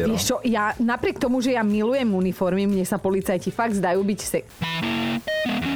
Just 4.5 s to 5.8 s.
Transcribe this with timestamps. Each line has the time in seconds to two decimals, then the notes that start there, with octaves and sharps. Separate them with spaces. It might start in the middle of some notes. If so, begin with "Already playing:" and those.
4.62 E3 B5
4.83 A#3 E4
5.28 D#5
5.46 G#3 B3
5.62 E2 C#4